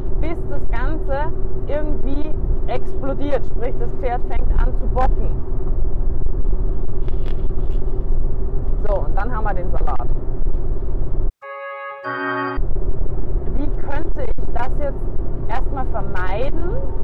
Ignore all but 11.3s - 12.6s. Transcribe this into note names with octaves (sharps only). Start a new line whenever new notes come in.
G#4 C#5
B2 C#4 F#4 D#5 G6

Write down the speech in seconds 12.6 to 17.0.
Könnte ich das jetzt erstmal vermeiden,